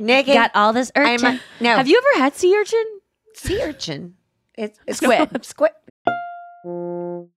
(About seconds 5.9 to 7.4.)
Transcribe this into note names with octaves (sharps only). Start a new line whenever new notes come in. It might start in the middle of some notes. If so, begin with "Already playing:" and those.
F5
F3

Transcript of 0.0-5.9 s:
Nikki, got all this I'm urchin. a- no. Have you ever had sea urchin? sea urchin. It's, it's Squid. squid.